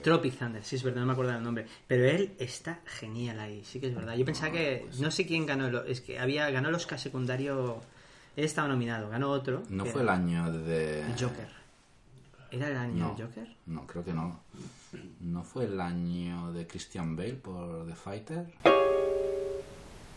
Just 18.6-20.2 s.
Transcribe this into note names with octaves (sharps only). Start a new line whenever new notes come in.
G4 G#4 C#5 D#5 F5